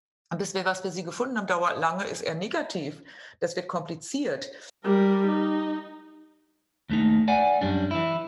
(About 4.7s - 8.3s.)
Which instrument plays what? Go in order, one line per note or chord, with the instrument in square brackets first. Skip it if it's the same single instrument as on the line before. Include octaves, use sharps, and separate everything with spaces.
[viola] G3 A#4
D#4
[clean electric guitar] D#2 A3 D#4
D5 F#5 G#5
F#2 G3 D4
E3 E4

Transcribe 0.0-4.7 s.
bis wir was für sie gefunden haben, dauert lange, ist eher negativ. Das wird kompliziert.